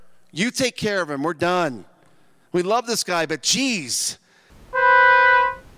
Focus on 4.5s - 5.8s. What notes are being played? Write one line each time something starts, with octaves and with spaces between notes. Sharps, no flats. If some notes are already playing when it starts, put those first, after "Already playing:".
B4 C5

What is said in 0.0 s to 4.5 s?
You take care of him. We're done. We love this guy, but geez,